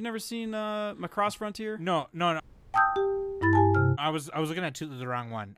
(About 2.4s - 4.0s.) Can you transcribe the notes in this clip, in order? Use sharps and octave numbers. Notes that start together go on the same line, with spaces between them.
G5 A5 D#6 E6 G6
G4
G2 E4 B5 A6
G4 G#5 A5
C3 F6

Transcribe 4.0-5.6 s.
I was I was looking at two, the wrong one.